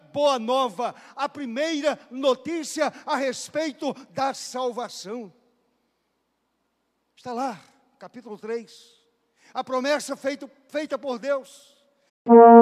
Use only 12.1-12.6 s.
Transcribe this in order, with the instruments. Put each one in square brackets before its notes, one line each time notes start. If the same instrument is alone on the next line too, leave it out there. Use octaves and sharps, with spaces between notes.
[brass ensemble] A#3